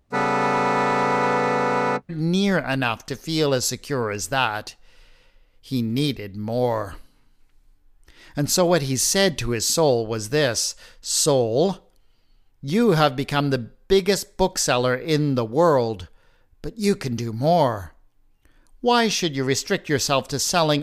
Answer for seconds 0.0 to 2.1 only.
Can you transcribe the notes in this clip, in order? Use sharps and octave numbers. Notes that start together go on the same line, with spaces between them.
C#3 G3 B3 A4 B4